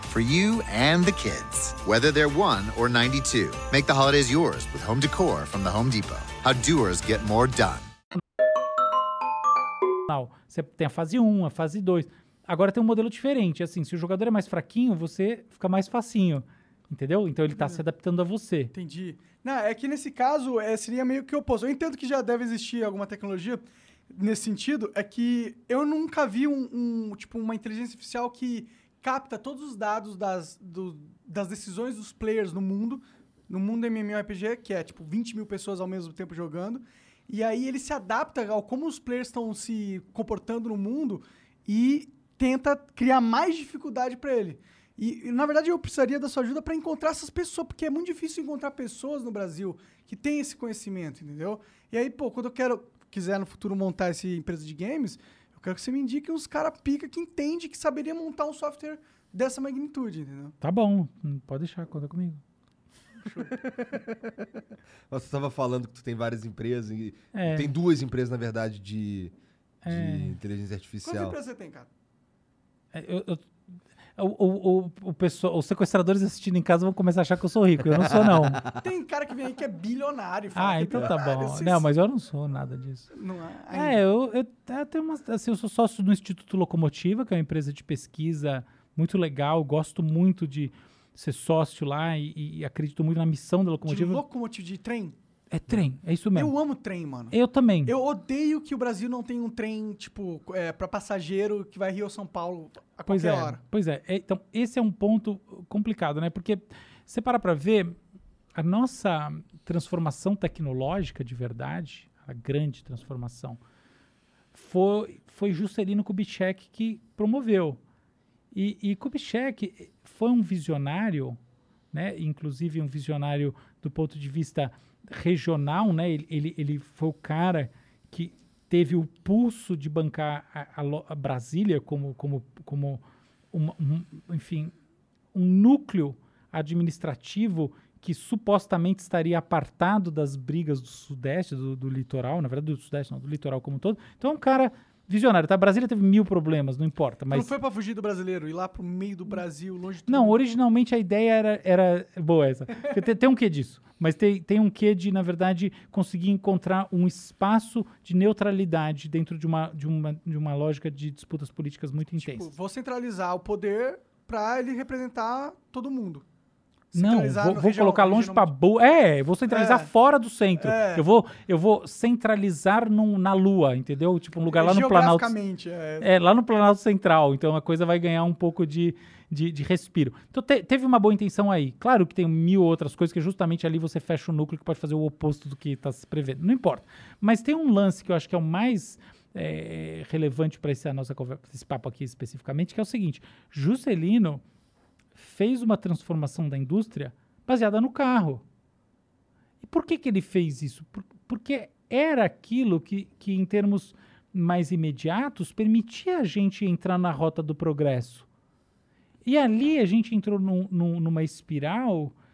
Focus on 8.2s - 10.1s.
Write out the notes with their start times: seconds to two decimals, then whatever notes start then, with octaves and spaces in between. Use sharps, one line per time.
8.39 D#5
8.56 C#6
8.78 E6
8.92 C6
9.21 A5
9.44 D6
9.56 G#5
9.82 F#4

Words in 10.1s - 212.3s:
Você tem a fase 1, a fase 2. Agora tem um modelo diferente. Assim, se o jogador é mais fraquinho, você fica mais facinho. Entendeu? Então ele está se adaptando a você. Entendi. Não, é que nesse caso é, seria meio que oposto. Eu entendo que já deve existir alguma tecnologia nesse sentido. É que eu nunca vi um, um, tipo uma inteligência artificial que capta todos os dados das, do- das decisões dos players no mundo, no mundo MMORPG, que é tipo 20 mil pessoas ao mesmo tempo jogando. E aí ele se adapta ao como os players estão se comportando no mundo e tenta criar mais dificuldade para ele. E, na verdade, eu precisaria da sua ajuda para encontrar essas pessoas, porque é muito difícil encontrar pessoas no Brasil que têm esse conhecimento, entendeu? E aí, pô, quando eu quero, quiser no futuro montar essa empresa de games, eu quero que você me indique uns cara pica que entende que saberia montar um software dessa magnitude, entendeu? Tá bom, pode deixar, conta comigo. Você tava falando que tu tem várias empresas. E É. Tem duas empresas, na verdade, de, de É. inteligência Quantas artificial. empresas você tem, cara? É, eu- eu- o, o, o, o pessoal- os sequestradores assistindo em casa vão começar a achar que eu sou rico. Eu não sou, não. Tem cara que vem aí que é bilionário. e fala ah, que é então tá bilionário. bom. Vocês- Não, mas eu não sou nada disso. Não é? É, eu, eu, eu tenho uma, assim, eu sou sócio do Instituto Locomotiva, que é uma empresa de pesquisa muito legal. Gosto muito de ser sócio lá e, e acredito muito na missão da De locomotiva. locomotivo de trem? É trem, é isso mesmo. Eu amo trem, mano. Eu também. Eu odeio que o Brasil não tem um trem, tipo, é, para passageiro que vai Rio ou São Paulo a Pois qualquer é, hora. pois é. É, Então, esse é um ponto complicado, né? Porque você para pra ver, a nossa transformação tecnológica de verdade, a grande transformação, foi, foi Juscelino Kubitschek que promoveu. E, e Kubitschek foi um visionário né? Inclusive um visionário do ponto de vista regional, né? Ele, ele, ele foi o cara que teve o pulso de bancar a, a a Brasília como, como, como uma- um, enfim, um núcleo administrativo que supostamente estaria apartado das brigas do Sudeste, do, do litoral, na verdade do Sudeste, não, do litoral como um todo. Então é um cara visionário, tá? Brasília teve mil problemas, não importa, Não mas... foi pra fugir do brasileiro, ir lá pro meio do Brasil, longe de tudo. Não, originalmente a ideia era, era boa essa. Tem, tem um quê disso. Mas tem, tem um quê de, na verdade, conseguir encontrar um espaço de neutralidade dentro de uma, de uma, de uma lógica de disputas políticas muito Tipo, intensas. vou centralizar o poder pra ele representar todo mundo. Não, vou, vou regional- colocar longe pra boa. É, vou centralizar É. fora do centro. É. Eu, vou, eu vou centralizar num- na Lua, entendeu? Tipo, um lugar lá no Planalto. É. É, lá no Planalto Central. Então a coisa vai ganhar um pouco de, de, de respiro. Então te- teve uma boa intenção aí. Claro que tem mil outras coisas que justamente ali você fecha o núcleo que pode fazer o oposto do que está se prevendo. Não importa. Mas tem um lance que eu acho que é o mais é, relevante para essa nossa conversa, esse papo aqui especificamente, que é o seguinte: Juscelino fez uma transformação da indústria baseada no carro. E por que, que ele fez isso? Por- porque era aquilo que, que, em termos mais imediatos, permitia a gente entrar na rota do progresso. E ali a gente entrou num- num- numa espiral